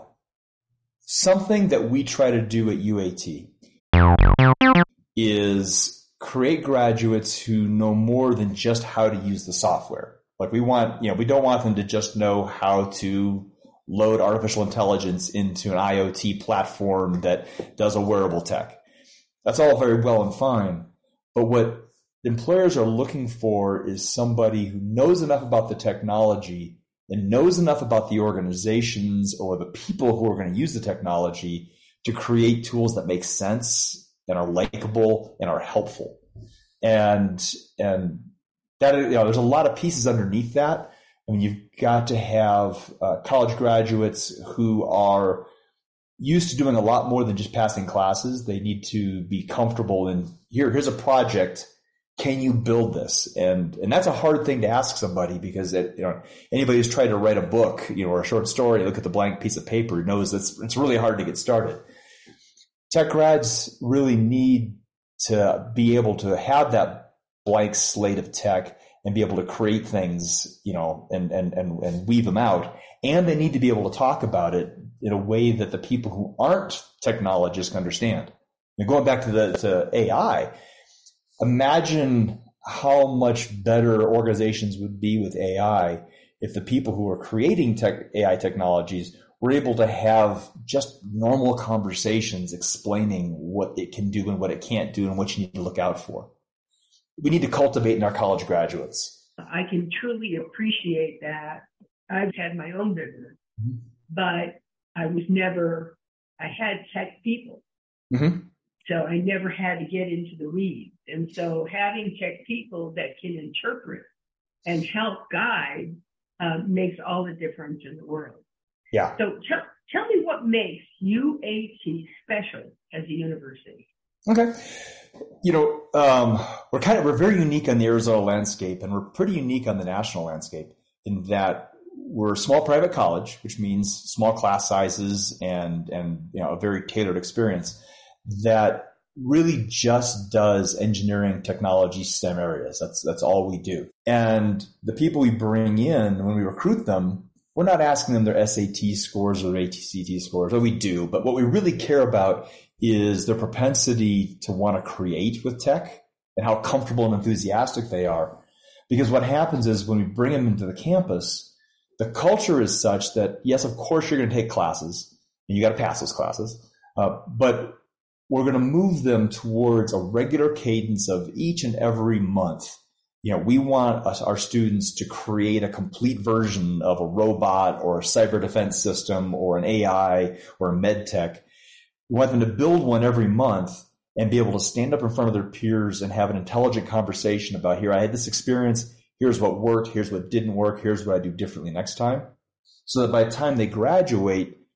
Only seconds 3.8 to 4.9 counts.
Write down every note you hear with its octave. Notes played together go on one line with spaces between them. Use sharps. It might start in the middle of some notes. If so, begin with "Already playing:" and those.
F2
F#1
C3
C4
F3